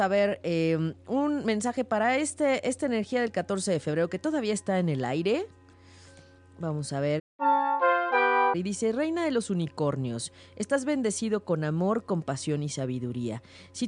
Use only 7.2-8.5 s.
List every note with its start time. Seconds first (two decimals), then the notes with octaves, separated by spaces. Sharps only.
7.40 C#4 A5
7.80 F4 C5
8.12 B3 G4 B4 G5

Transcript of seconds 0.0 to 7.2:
a ver eh, un mensaje para este, esta energía del 14 de febrero que todavía está en el aire. Vamos a ver,